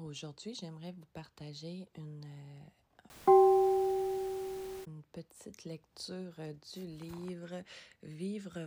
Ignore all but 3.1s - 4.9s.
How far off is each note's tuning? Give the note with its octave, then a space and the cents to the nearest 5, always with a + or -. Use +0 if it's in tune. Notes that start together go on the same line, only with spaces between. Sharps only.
F#4 +45 G5 +0